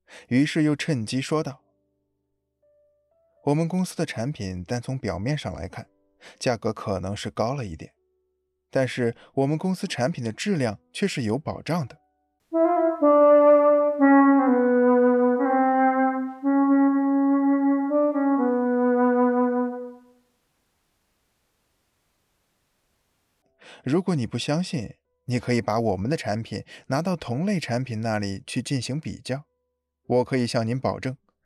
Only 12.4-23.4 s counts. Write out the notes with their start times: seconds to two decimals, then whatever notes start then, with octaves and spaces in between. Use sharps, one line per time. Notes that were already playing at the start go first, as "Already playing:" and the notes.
12.52 E4
12.65 F4
12.76 E4
13.01 D4
13.99 C#4
14.23 C#4
14.39 C4
14.47 B3
15.38 C#4
15.45 C4
16.42 C#4
16.67 C#4
16.91 C#4
17.89 D4
18.13 C#4
18.37 B3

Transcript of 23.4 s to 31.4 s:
如果你不相信，你可以把我们的产品拿到同类产品那里去进行比较。我可以向您保证，